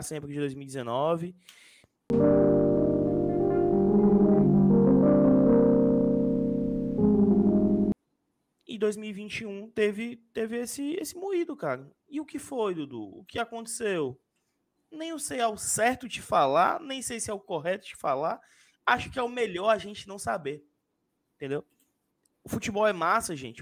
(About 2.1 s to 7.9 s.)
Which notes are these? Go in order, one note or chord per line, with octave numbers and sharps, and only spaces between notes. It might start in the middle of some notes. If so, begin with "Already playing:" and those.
Already playing: G2 D3 G3 A#3 C4 G4 A#4
D4 D5
G4
F4
D#4
F4
F4
G4
F4
G3 G4
G#3 G#4
G#4
G3 G4
D#4
G4
D3 G3 C4 F4
G3 G4
A#3 A#4
C4 C5
D4 D5
C4 C5
A#3 A#4
G#2 F3 G#3 C4 G#4
G3 G4
F4
D#4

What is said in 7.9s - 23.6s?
E 2021 teve, teve esse, esse moído, cara. E o que foi, Dudu? O que aconteceu? Nem eu sei ao certo te falar, nem sei se é o correto te falar. Acho que é o melhor a gente não saber. Entendeu? O futebol é massa, gente.